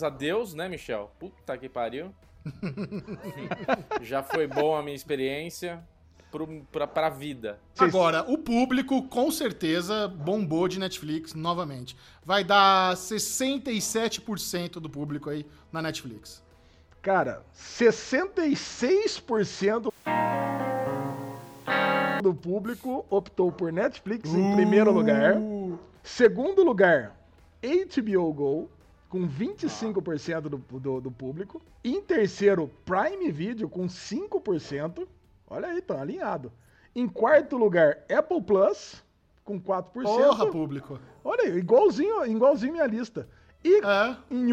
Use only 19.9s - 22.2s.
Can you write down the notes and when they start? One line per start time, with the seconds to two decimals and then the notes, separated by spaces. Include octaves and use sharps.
20.06 A#2 G3 A#3 D#4
20.33 C#4
20.60 C4
20.86 C#3
21.67 D#3 G3 C4 C#4